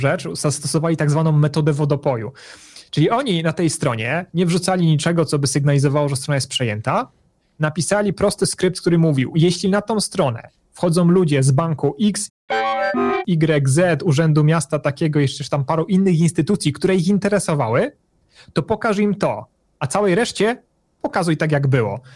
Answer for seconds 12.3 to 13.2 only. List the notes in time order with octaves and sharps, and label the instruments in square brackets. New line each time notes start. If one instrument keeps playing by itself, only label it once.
[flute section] A4 F#6 G6 [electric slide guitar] C#5 G5
[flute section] C#6
D5 E6 G6
[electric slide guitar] B3 [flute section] F4 G4 D#6
[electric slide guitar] F#4 G5